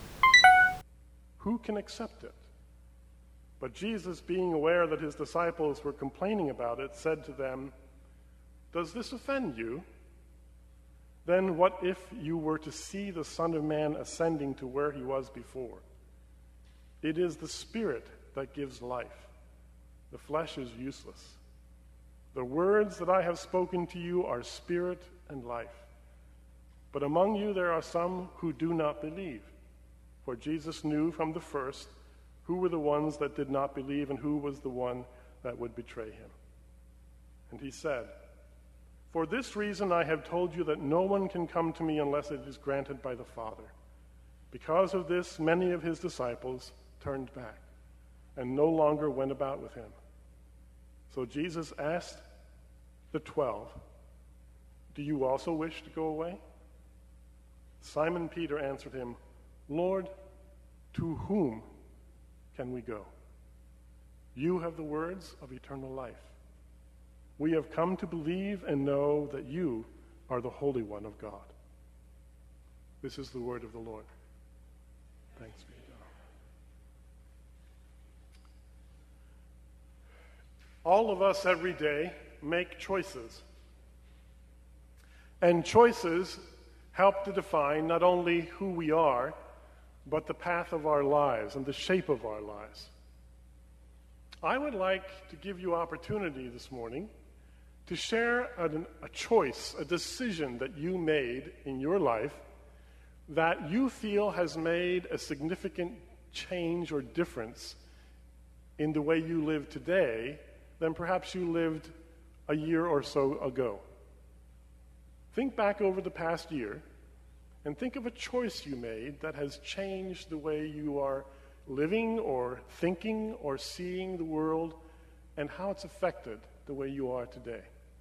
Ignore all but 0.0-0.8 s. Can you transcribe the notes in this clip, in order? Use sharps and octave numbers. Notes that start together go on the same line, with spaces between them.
C6
B6
F#5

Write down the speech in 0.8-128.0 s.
Who can accept it? But Jesus, being aware that his disciples were complaining about it, said to them, Does this offend you? Then what if you were to see the Son of Man ascending to where he was before? It is the Spirit that gives life, the flesh is useless. The words that I have spoken to you are spirit and life. But among you there are some who do not believe. For Jesus knew from the first who were the ones that did not believe and who was the one that would betray him. And he said, For this reason I have told you that no one can come to me unless it is granted by the Father. Because of this, many of his disciples turned back and no longer went about with him. So Jesus asked the twelve, Do you also wish to go away? Simon Peter answered him, Lord, to whom can we go? You have the words of eternal life. We have come to believe and know that you are the Holy One of God. This is the word of the Lord. Thanks be to God. All of us every day make choices. And choices help to define not only who we are, but the path of our lives and the shape of our lives. I would like to give you opportunity this morning to share an, a choice, a decision that you made in your life that you feel has made a significant change or difference in the way you live today than perhaps you lived a year or so ago. Think back over the past year and think of a choice you made that has changed the way you are living or thinking or seeing the world and how it's affected the way you are today.